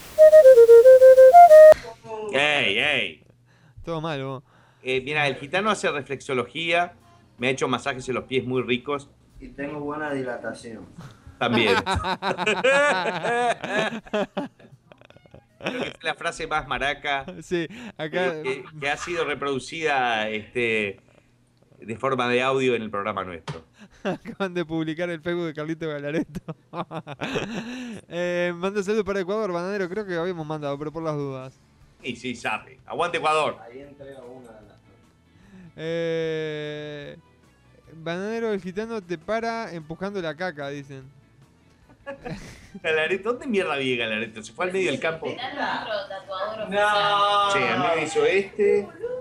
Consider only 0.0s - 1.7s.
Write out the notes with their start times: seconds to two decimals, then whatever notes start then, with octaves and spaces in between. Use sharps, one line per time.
0.19 D#5
0.32 D#5
0.44 C5
0.56 A#4
0.68 A#4
0.84 C5
1.00 C5
1.16 C5
1.33 F5
1.49 D#5